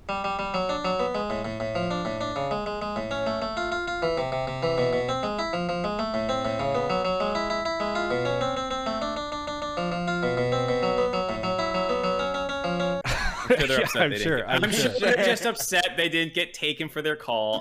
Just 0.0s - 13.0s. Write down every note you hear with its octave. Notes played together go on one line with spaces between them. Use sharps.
G3
G3
G3
F#3
D4
F#3
B3
G#3
A2
A2
A2
F3
D4
A2
D4
C#3
G#3
G#3
G#3
A2
C#4
A3
A3
F4
F4
F4
E3
C3
C3
C3
E3
B2
B2
C4
G#3
E4
F3
F3
G#3
A3
A2
C4
A2
C#3
B3
F#3
F#3
G#3
E4
E4
E4
G#3
F4
B2
C#4
C4
C4
C4
A3
D4
D4
D4
D4
D4
F3
F3
F4
B2
B2
C4
B2
F#3
B3
F#3
A2
F#3
E4
F#3
B3
F#3
C#4
C#4
C#4
F3
C#4